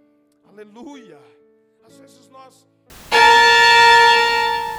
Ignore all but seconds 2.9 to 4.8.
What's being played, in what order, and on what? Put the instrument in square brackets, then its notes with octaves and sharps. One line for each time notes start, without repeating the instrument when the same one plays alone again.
[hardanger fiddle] A#4 A5